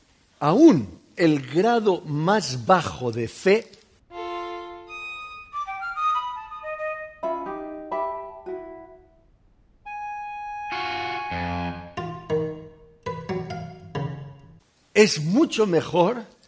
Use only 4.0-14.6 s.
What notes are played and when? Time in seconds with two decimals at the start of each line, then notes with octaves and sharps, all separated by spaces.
4.11 F4 A4
4.88 D#6
5.53 D6
5.67 G5
5.81 F6
5.96 D#6
6.15 B5
6.35 A5
6.50 D#6
6.63 D#5
6.78 D#5
7.23 C#4 F4 E5 B5
7.46 D#4 G4
7.91 G4 E5 A5 B5
8.46 E4 F#4
9.86 G#5
10.72 F4 F#4
11.31 F2
11.97 F4
12.30 D#3
13.06 B4
13.29 F#3
13.50 F5
13.95 C#3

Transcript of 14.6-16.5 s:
es mucho mejor